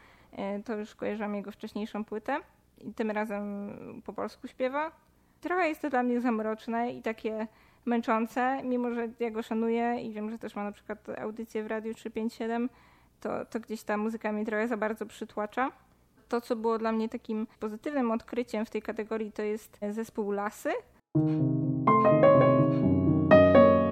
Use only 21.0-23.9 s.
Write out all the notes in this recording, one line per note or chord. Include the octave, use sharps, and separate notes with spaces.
D#3
C3
C3
A3 C6
D#5
D#3
C#5
C3
C#5
D#3
F#2
D#3
F#2 D#5
A#3 C#5